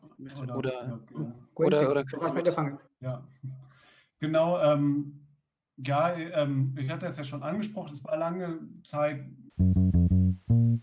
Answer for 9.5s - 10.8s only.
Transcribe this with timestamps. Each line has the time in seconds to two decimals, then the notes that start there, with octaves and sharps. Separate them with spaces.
9.59 F#2
9.76 F#2
9.94 F2
10.11 F#2
10.50 A#2